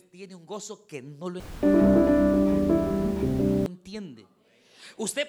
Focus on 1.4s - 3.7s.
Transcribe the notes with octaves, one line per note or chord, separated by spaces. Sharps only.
G3 D4
E4
C2 D4
C2 E4
D4
G3
G3 D4
E2
E2 E4
G3
D2
C3
G3 D4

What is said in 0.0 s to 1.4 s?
tiene un gozo que no lo